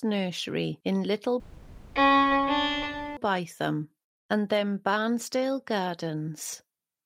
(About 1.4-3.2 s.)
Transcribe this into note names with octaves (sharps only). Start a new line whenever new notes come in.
C#4
D4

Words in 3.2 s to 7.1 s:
Bytham and then Barnsdale Gardens,